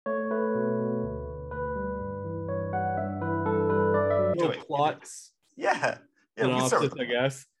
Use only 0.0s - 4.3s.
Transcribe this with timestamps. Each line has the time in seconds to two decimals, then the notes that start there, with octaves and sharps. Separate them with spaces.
0.06 A3 C#5
0.31 A3 B4
0.55 B2
0.79 B2
1.03 D2
1.28 D3
1.51 D2 B4
1.76 G3
2.00 G2
2.24 E3
2.49 G2 C#5
2.73 G3 F#5
2.97 G2 E5
3.21 E3 B4
3.45 G2 A4
3.70 G3 B4
3.94 G2 D5
4.10 E5
4.18 F#3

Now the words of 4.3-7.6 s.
do it. You do it. plots Yeah. Yeah, we synopsis, I guess,